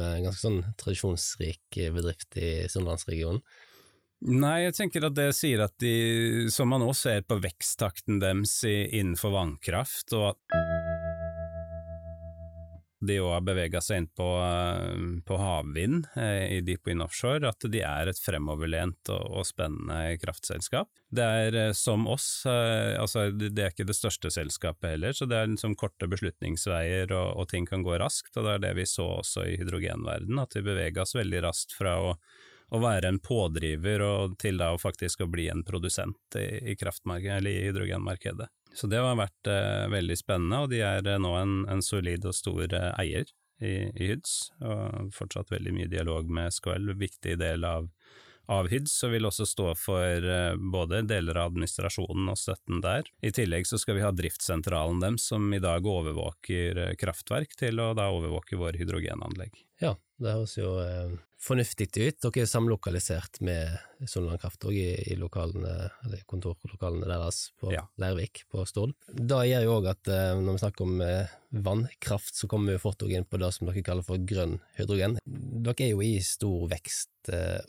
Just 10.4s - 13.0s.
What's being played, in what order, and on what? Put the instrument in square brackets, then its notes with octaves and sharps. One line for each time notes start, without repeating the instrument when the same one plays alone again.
[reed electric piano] E2 E5 G#6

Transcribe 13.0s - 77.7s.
de òg har bevega seg inn på, eh, på havvind eh, i Deep Wind Offshore, at de er et fremoverlent og, og spennende kraftselskap. Det er eh, som oss, altså det er ikke det største selskapet heller, så det er liksom korte beslutningsveier og, og ting kan gå raskt, og det er det vi så også i hydrogenverden, at vi bevega oss veldig raskt fra å å være en pådriver og til da faktisk å bli en produsent i, i eller i hydrogenmarkedet. Så det har vært eh, veldig spennende, og de er eh, nå en, en solid og stor eh, eier i, i Hyds, og fortsatt veldig mye dialog med SKL, viktig del av av HYDS, og vil også stå for eh, både deler av administrasjonen og støtten der. I tillegg så skal vi ha driftssentralen dem, som i dag overvåker eh, kraftverk, til å da overvåke våre hydrogenanlegg. Ja, det høres jo eh, fornuftig ut. Dere er samlokalisert med Sunnland Kraft òg i, i lokalene, eller kontorlokalene deres på ja. Leirvik på Stord. Det gjør jo òg at eh, når vi snakker om eh, vannkraft, så kommer vi fort inn på det som dere kaller for grønn hydrogen. Dere er jo i stor vekst, eh,